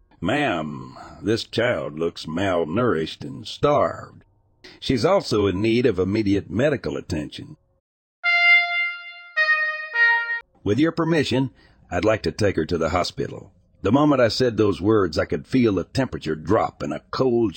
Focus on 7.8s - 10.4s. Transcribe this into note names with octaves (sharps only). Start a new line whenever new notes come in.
F5
D#5
A#4